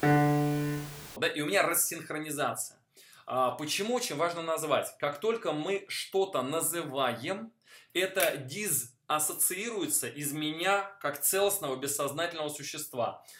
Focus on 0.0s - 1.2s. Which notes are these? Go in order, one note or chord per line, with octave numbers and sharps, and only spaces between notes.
D3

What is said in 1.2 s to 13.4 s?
Да? И у меня рассинхронизация. Почему очень важно назвать? Как только мы что-то называем, это диз ассоциируется из меня как целостного бессознательного существа.